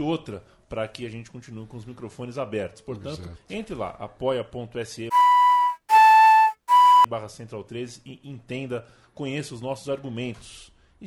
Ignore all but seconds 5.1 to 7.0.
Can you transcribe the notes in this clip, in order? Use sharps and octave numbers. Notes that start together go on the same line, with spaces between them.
B5
A5
B5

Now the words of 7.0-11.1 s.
barra central 13 e entenda, conheça os nossos argumentos. E